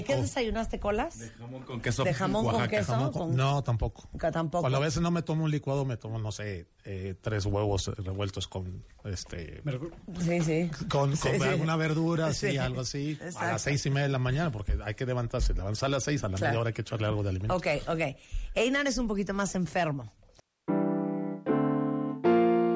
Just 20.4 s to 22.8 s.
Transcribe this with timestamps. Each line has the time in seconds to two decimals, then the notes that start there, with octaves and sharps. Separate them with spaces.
20.68 E3 G3 D4
21.46 D3 A3 C4
22.24 F3 A#3 F4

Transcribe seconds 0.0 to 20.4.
¿De qué desayunaste colas? Jamón con queso. De jamón con queso. Jamón con- con- No, tampoco. Que tampoco. Cuando a veces no me tomo un licuado, me tomo, no sé, eh, tres huevos revueltos con este Sí, sí. con, Sí, con sí. alguna verdura, así, Sí, algo así, exacto. a las seis y media de la mañana, porque hay que levantarse, levantarse a las seis, a la Claro. media hora hay que echarle algo de alimento. Ok, ok. Einar es un poquito más enfermo.